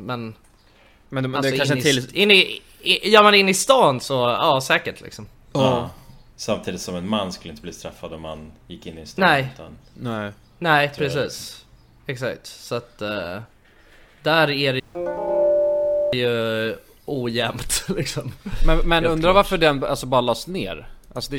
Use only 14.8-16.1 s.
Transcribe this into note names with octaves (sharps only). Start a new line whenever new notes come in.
F3
D4
G#3
G3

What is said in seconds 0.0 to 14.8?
men... Men de, Alltså det kanske in, i, till... in i, i, ja men in i stan så, ja säkert liksom. ja. Samtidigt som en man skulle inte bli straffad om man gick in i stan Nej. utan Nej Nej, jag. precis. Exakt. Så att... eh, där är det